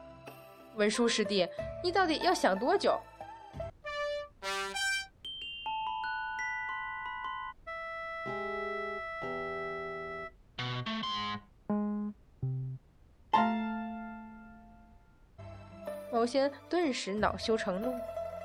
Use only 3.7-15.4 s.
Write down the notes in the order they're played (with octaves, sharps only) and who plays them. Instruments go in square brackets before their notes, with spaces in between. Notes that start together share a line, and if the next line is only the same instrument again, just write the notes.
[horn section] D5
G3
G5
[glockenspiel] G7
F7
A5
B5
F#6
B6
C6
B5
C6
[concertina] E5
[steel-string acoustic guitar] G#3 G4 G#4
E2 G4
[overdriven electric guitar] B2
A3
G#2 C6
[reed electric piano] G#3
[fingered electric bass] C3
[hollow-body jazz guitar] A3 A#5 C6 [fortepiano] F5 A5